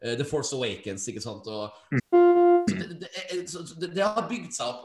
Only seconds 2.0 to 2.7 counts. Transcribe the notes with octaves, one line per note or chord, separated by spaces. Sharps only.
F4
F4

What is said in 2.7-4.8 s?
så det, det, er- så så det, det har bygd seg opp.